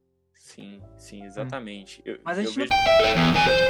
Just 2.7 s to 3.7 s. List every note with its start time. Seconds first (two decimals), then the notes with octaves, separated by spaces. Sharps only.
2.71 G5
2.87 E5
3.00 A4 C#5
3.16 E2
3.34 D#3 G#5
3.47 C5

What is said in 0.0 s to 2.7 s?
Sim, sim, exatamente. É. Eu, Mas a gente eu vejo